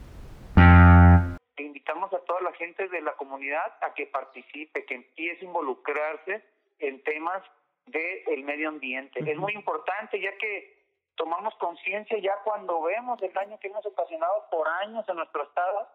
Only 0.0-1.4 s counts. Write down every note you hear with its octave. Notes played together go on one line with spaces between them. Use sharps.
F2